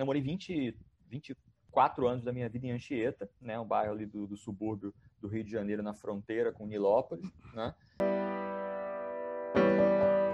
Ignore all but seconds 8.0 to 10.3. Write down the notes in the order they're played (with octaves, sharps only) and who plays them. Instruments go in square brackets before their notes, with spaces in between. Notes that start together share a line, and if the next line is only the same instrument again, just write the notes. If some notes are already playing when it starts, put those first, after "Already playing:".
Already playing: [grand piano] G3 B3 E4 G4 [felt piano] D5
[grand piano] E3 G3 B3 [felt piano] C#5
[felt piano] D5
D5